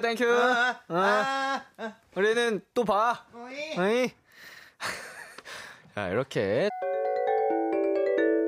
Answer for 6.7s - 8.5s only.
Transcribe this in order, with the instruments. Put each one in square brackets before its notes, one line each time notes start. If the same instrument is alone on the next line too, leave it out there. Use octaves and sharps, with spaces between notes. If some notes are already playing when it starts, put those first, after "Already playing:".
Already playing: [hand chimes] F#5
[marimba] G4 [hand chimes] C#5
[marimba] A4
[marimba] B4 [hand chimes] F#5
[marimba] B4
[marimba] A4 [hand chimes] G5
[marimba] C#5
[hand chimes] E4 [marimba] C#5
[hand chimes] G4 [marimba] D5
[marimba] D5
[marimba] C#5 [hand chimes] D5
[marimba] B4
[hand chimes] E4 [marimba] A4